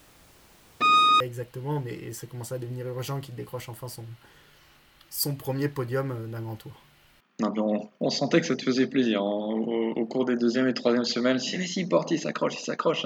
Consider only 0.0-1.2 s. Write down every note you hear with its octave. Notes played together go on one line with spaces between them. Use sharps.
D#6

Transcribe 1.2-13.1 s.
a exactement mais ça commence à devenir urgent qu'il décroche enfin son premier podium euh, d'un grand tour. Non, on, sentait que ça te faisait plaisir au, cours des deuxième et troisième semaines. Si, si, Porte, il s'accroche, il s'accroche.